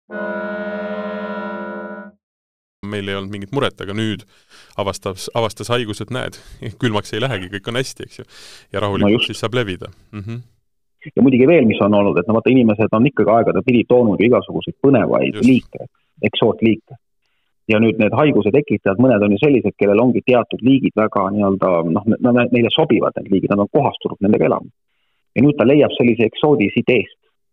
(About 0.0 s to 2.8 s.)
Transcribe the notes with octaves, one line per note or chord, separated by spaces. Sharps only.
F2 G3 G#3